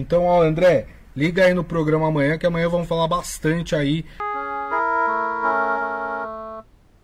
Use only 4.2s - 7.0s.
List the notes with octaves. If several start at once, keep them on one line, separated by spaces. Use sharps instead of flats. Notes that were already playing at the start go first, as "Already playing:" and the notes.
Already playing: G#4
C#4
E4 A#4
A3
C#4
A3